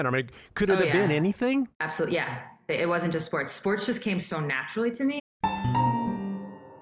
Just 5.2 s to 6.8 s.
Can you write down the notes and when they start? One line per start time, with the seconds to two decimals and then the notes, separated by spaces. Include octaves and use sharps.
5.43 G3 A5
5.64 B2
5.75 A#5
5.87 A#3
6.07 G3